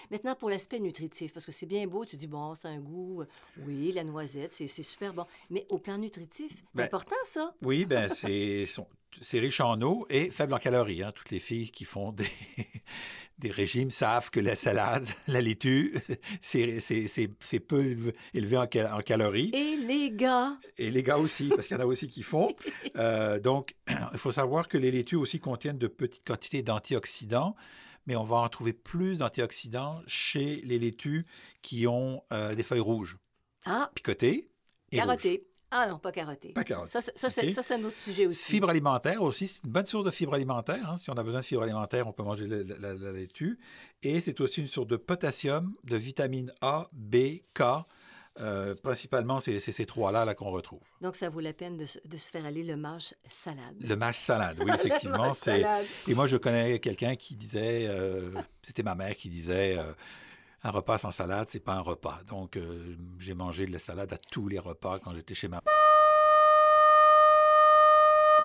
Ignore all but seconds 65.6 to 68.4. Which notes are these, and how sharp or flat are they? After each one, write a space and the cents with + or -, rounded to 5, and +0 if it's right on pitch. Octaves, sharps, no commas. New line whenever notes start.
D#5 -30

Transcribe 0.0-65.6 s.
Maintenant, pour l'aspect nutritif, parce que c'est bien beau, tu dis, bon, c'est un goût, euh, oui, la noisette, c'est super bon. Mais au plan nutritif, c'est Ben, important, ça. Oui, ben c'est c'est riche en eau et faible en calories. hein. Toutes les filles qui font des, des régimes savent que la salade, la laitue, c'est peu élevé- en, cal- en calories. Et les gars, Et les gars aussi, parce qu'il y en a aussi qui font. Euh, donc, il faut savoir que les laitues aussi contiennent de petites quantités d'antioxydants, mais on va en trouver plus d'antioxydants chez les laitues qui ont euh, des feuilles rouges, ah, picotées et rouges. Ah non, pas carotté. Pas carotté. Ça, c'est- ça, c'est OK. ça, c'est un autre sujet aussi. Fibres alimentaires aussi, c'est une bonne source de fibres alimentaires. hein. Si on a besoin de fibres alimentaires, on peut manger la, la- la laitue. Et c'est aussi une source de potassium, de vitamine A, B, K. Euh, principalement, c'est ces trois-là là, qu'on retrouve. Donc, ça vaut la peine de, se- de se faire aller le mâche salade. Le mâche salade, oui, Le effectivement. salade. Et moi, je connais quelqu'un qui disait, euh, c'était ma mère qui disait, euh, un repas sans salade, c'est pas un repas. Donc, euh, j'ai mangé de la salade à tous les repas quand j'étais chez ma